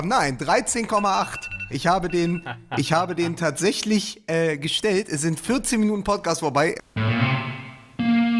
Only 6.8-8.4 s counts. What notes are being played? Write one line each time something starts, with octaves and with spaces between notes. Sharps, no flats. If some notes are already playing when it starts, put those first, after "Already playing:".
A2
A#2
C3
A#3